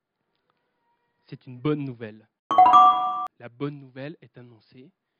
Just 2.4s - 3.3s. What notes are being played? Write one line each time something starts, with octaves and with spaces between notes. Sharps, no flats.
C#6
F#5
B5
D6